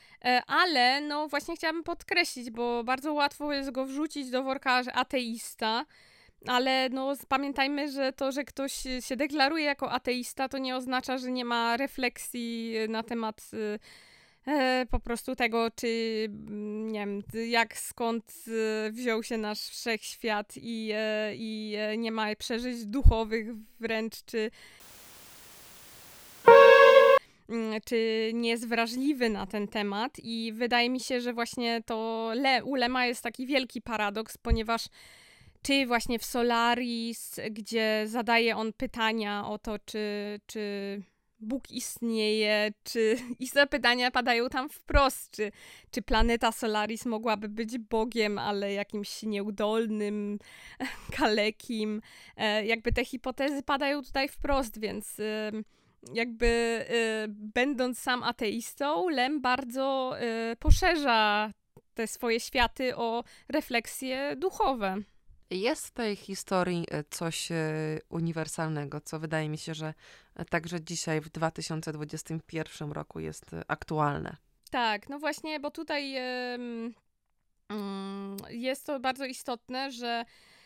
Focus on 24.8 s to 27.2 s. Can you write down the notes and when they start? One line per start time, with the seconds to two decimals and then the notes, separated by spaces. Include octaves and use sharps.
26.48 A#4 C5 C#5